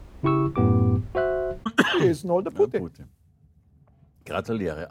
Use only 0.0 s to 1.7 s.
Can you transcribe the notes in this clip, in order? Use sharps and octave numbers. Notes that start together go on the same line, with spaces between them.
C#3 E4 G4 C#6 E6
F#2 A2 B3 G4 D6
F#4 C5 E5 F#6